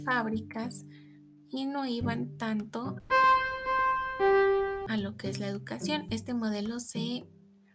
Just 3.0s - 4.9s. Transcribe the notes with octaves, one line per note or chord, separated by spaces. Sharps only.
C5
C5
G4